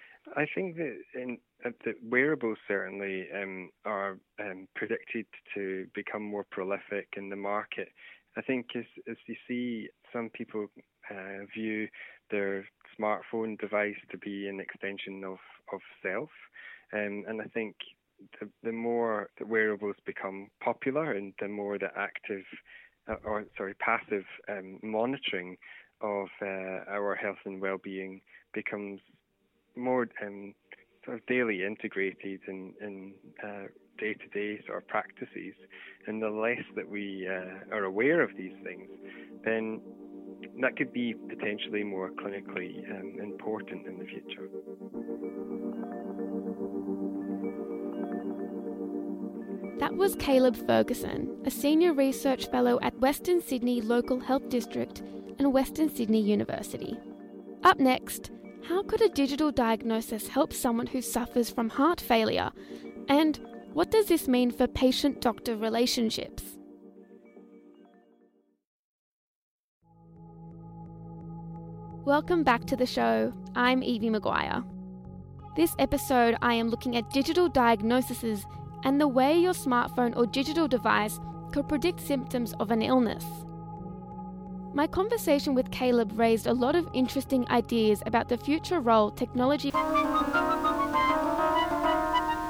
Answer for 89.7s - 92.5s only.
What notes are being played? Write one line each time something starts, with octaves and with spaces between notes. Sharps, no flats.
C#4 D#4 C6
C#4 D#4
D6
C4 D4
D#6
B3 C#4
D#4 F4 F6
E6
D4 E4 D#6
C#6
C4 D4 C6
C#4 D#4
D4 E4
D#4 F4
E4 B5
F4
D4 E4
D#4 F4 B5
B5
A#5